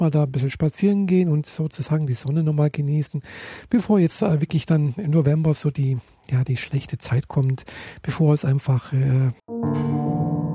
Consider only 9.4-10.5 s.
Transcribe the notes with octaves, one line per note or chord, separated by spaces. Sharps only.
A#3
D2
D2
D3
E1
E1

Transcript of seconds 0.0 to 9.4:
mal da ein bisschen spazieren gehen und sozusagen die Sonne nochmal genießen, bevor jetzt äh, wirklich dann im November so die ja die schlechte Zeit kommt, bevor es einfach äh,